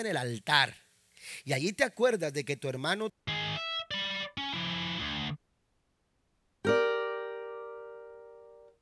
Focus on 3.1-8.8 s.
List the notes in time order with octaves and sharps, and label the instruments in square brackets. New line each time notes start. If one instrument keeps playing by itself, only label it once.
[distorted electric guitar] D#3 G#4
E5
D5 B5
C#4
F3 E4
D2
[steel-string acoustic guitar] G4 A#4 D5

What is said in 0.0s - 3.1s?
en el altar y allí te acuerdas de que tu hermano